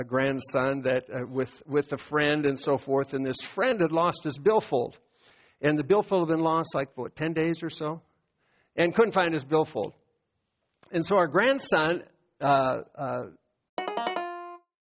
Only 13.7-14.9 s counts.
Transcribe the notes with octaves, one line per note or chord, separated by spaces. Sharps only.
F#4
G#4
A#3
F#4
F4